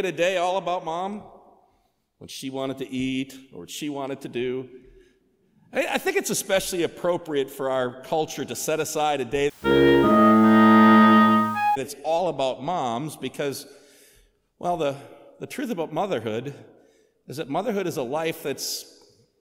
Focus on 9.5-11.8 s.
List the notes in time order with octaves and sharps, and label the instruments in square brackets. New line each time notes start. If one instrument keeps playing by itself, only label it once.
[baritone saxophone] C#2 [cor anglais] A#4
[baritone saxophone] A2 [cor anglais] D#5
[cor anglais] D#4
G#5